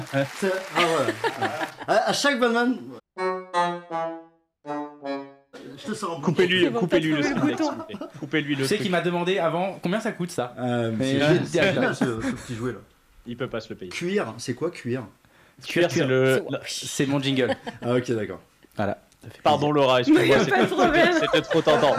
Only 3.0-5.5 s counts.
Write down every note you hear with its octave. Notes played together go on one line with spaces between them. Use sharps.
F#3
F3
E3
D3
C#3